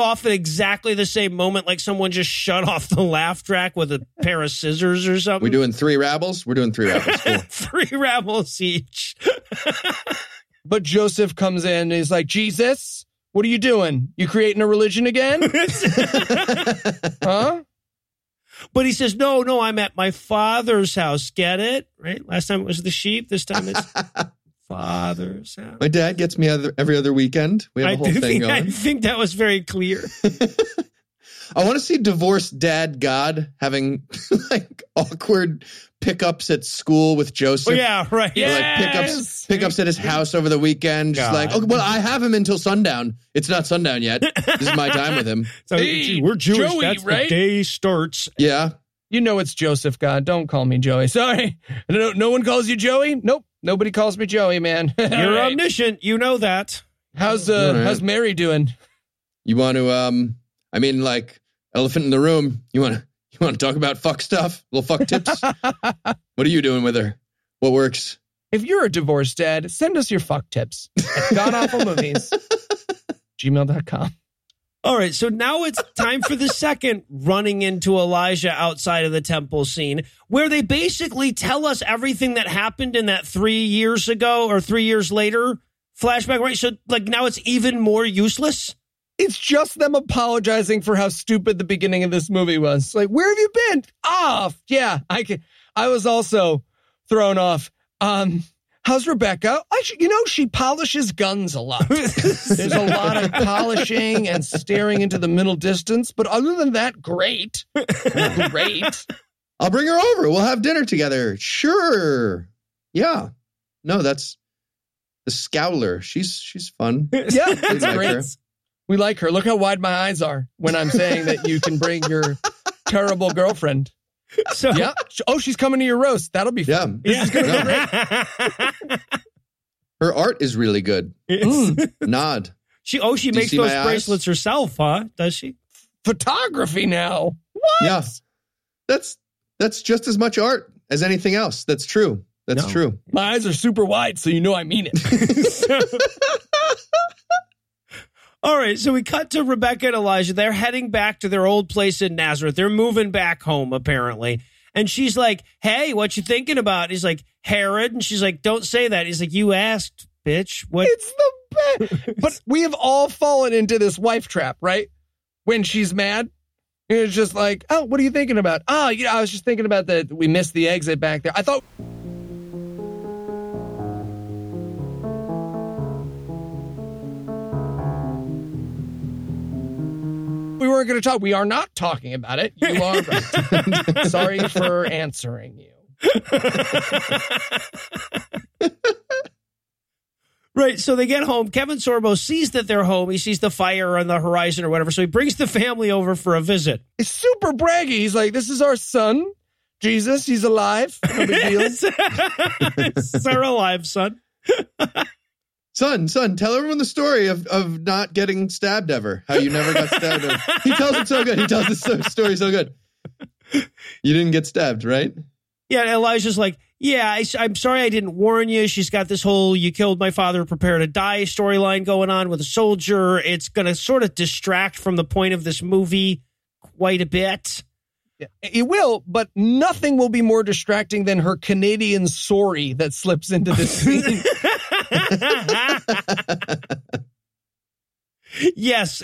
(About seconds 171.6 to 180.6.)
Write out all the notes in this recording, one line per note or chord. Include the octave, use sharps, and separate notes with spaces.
A#1
F3
F3
F3
G#3
G#3
G#3
A#1
G#2
G#2
G#2
F3
C#2
A3
E3
A3
C#2
C#2
E3
C#2
A3
C#3
A3
C#2
D2
C3
D#3
E1
E1
E1
E1
C3
D#3
D#3
D#3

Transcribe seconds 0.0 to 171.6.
off at exactly the same moment, like someone just shut off the laugh track with a pair of scissors or something. We're doing three rabbles? We're doing three rabbles. Cool. Three rabbles each. But Joseph comes in and he's like, Jesus, what are you doing? You creating a religion again? huh? But he says, no, no, I'm at my father's house. Get it? Right? Last time it was the sheep. This time it's father's house. My dad gets me other, every other weekend. We have I a whole do thing think, I think that was very clear. I want to see divorced dad God having like awkward pickups at school with Joseph. Oh, yeah, right. Or, like pickups Yes. pickups at his house over the weekend. Just God. like, okay, well, I have him until sundown. It's not sundown yet. this is my time with him. So, Hey, we're Jewish. Joey, That's right? the day starts. Yeah. You know it's Joseph, God. Don't call me Joey. Sorry. No, no one calls you Joey? Nope. Nobody calls me Joey, man. You're All right. omniscient. You know that. How's uh All right. how's Mary doing? You want to um I mean like elephant in the room. You want to you want to talk about fuck stuff? Little fuck tips? what are you doing with her? What works? If you're a divorced dad, send us your fuck tips at godawfulmovies. gmail.com. All right, so now it's time for the second running into Elijah outside of the temple scene, where they basically tell us everything that happened in that three years ago or three years later flashback, right? So, like, now it's even more useless. It's just them apologizing for how stupid the beginning of this movie was. Like, where have you been? Off. Yeah, I can. I was also thrown off. Um, how's Rebecca? I should, you know, she polishes guns a lot. There's a lot of polishing and staring into the middle distance, but other than that, great. Great. I'll bring her over. We'll have dinner together. Sure. Yeah. No, that's the Scowler. She's she's fun. Yeah, that's great. Her. We like her. Look how wide my eyes are when I'm saying that you can bring your terrible girlfriend. So, Yeah. Oh, she's coming to your roast. That'll be Yeah. fun. yeah. Her art is really good. It's- mm. Nod. she oh, she Do makes those my eyes? bracelets herself, huh? Does she? Photography now. What? Yeah. That's that's just as much art as anything else. That's true. That's No. true. My eyes are super wide, so you know I mean it. All right, so we cut to Rebecca and Elijah. They're heading back to their old place in Nazareth. They're moving back home, apparently. And she's like, Hey, what you thinking about? He's like, Herod. And she's like, Don't say that. He's like, You asked, bitch. What? it's the best. But we have all fallen into this wife trap, right? When she's mad. It's just like, oh, what are you thinking about? Oh, you know, I was just thinking about that. We missed the exit back there. I thought